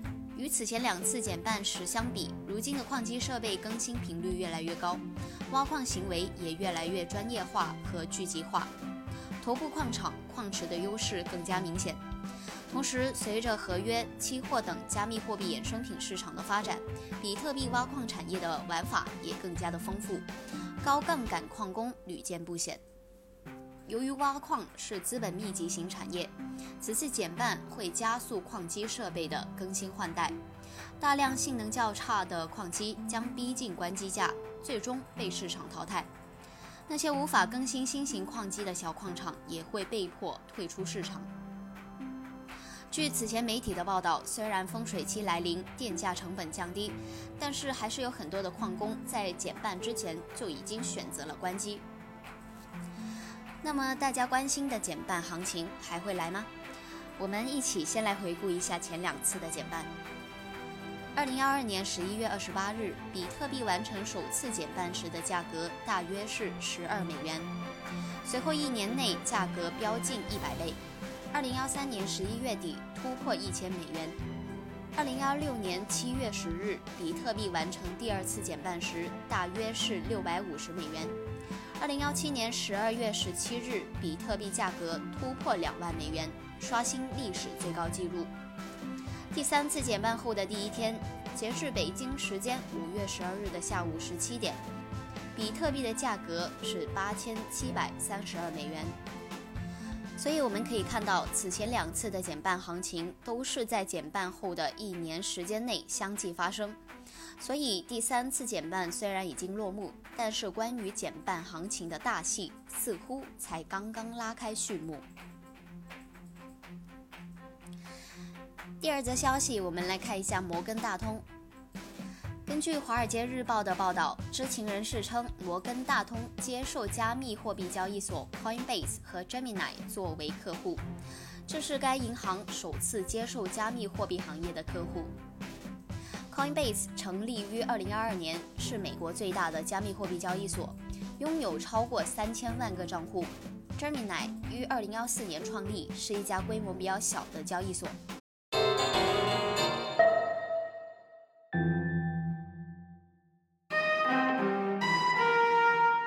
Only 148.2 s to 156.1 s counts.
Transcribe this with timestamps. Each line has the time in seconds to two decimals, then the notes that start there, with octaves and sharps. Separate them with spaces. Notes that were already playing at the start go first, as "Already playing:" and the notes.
148.53 G#2 C3 A4 C5
148.78 B3 C#4 G5
148.93 F#3 G3 A#3 D#4 F4 F#4
149.06 B2 F#3 G#3
149.27 G#3 A#3
149.56 C#2 D#3 A#4 C5 D5 A5
149.99 E5
151.53 F2 E3 F3 G5 A6
153.71 D#5
154.07 C4
154.38 G3
154.81 B5
155.16 A#4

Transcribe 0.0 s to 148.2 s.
与此前两次减半时相比，如今的矿机设备更新频率越来越高，挖矿行为也越来越专业化和聚集化，头部矿场矿池的优势更加明显。同时，随着合约、期货等加密货币衍生品市场的发展，比特币挖矿产业的玩法也更加的丰富，高杠杆矿工屡见不鲜。由于挖矿是资本密集型产业，此次减半会加速矿机设备的更新换代，大量性能较差的矿机将逼近关机价，最终被市场淘汰。那些无法更新新型矿机的小矿场也会被迫退出市场。据此前媒体的报道，虽然丰水期来临，电价成本降低，但是还是有很多的矿工在减半之前就已经选择了关机。那么大家关心的减半行情还会来吗？我们一起先来回顾一下前两次的减半。二零幺二年十一月二十八日，比特币完成首次减半时的价格大约是十二美元，随后一年内价格飙近一百倍。二零幺三年十一月底突破一千美元。二零幺六年七月十日，比特币完成第二次减半时大约是六百五十美元。二零幺七年十二月十七日，比特币价格突破两万美元，刷新历史最高纪录。第三次减半后的第一天，截至北京时间五月十二日的下午十七点，比特币的价格是八千七百三十二美元。所以我们可以看到，此前两次的减半行情都是在减半后的一年时间内相继发生。所以第三次减半虽然已经落幕，但是关于减半行情的大戏似乎才刚刚拉开序幕。第二则消息，我们来看一下摩根大通。根据《华尔街日报》的报道，知情人士称，摩根大通接受加密货币交易所 Coinbase 和 Gemini 作为客户，这是该银行首次接受加密货币行业的客户。Coinbase 成立于2022年，是美国最大的加密货币交易所，拥有超过三千万个账户。Gemini 于2014年创立，是一家规模比较小的交易所。